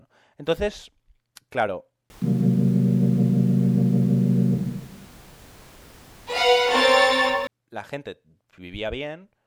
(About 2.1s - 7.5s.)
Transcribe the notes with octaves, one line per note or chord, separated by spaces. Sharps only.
C3 D#3 F#3 G3 A#3
B4 F5 F#5
C4 A#4 C#5 A6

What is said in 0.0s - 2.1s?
¿no? Entonces, claro,